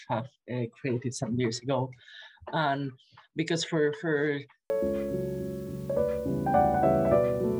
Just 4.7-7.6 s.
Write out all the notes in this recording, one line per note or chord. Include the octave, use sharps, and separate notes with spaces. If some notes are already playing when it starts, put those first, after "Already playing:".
Already playing: A4 C#5
C#2
C#3 F#3
C#2
C#3 F#3
C#5
D2 B4 D5
C#3 E3 G3 B3
G5
D2 D5 F#5
F#5
C#3 E3 G3 B3 C#5 E5
E5
B2 B4 D5
F#3 A3